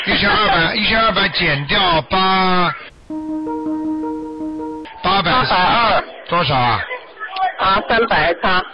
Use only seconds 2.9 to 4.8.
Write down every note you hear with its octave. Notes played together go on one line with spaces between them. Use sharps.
D#4
D#4
A#4
D#4
D#4
A#4
A#4
D#4
A#4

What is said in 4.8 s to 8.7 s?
八百。八百二。多少啊？啊，三百差。